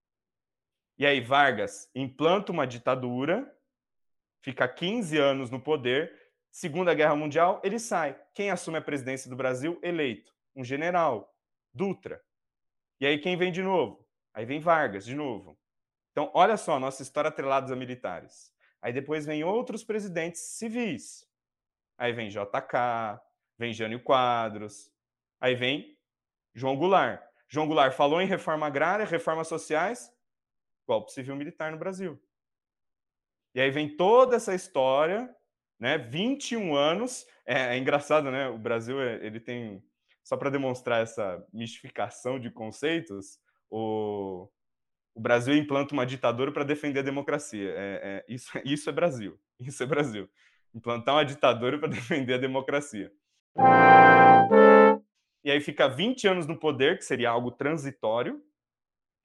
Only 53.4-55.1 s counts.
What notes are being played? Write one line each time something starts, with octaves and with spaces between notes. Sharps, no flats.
A#1 D3 E3 A#3 C4 G5
G#3 C#4 A4 C5